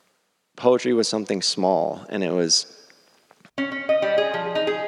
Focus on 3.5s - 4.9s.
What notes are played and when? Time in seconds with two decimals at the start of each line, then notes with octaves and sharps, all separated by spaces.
3.58 C#4
3.72 C#4
3.89 D#5
4.02 G3
4.18 G#4
4.34 F3
4.55 D#4
4.67 G#4